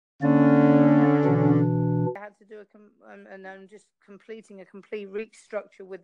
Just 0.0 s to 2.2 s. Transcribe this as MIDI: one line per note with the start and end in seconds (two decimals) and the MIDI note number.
0.22 1.64 50
0.22 1.03 58
0.22 1.64 61
0.22 1.03 74
1.25 2.06 47
1.25 2.06 52
1.25 2.06 62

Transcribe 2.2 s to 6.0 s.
I had to do a com- and, and I'm just completing a complete restructure with